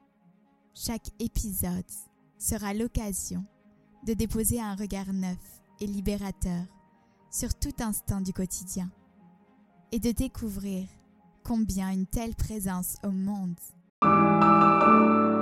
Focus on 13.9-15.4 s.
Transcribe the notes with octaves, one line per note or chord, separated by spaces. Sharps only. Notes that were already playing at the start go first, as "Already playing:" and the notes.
G#2 E3 G3 D6 E6
D6 E6
D6 E6
A2 F#3 A3 D4 D6 E6